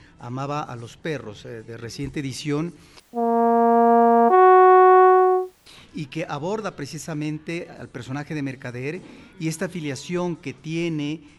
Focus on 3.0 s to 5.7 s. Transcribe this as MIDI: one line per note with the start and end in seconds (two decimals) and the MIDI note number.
3.16 4.28 58
4.30 5.41 66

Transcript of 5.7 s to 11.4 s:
y que aborda precisamente al personaje de Mercader y esta afiliación que tiene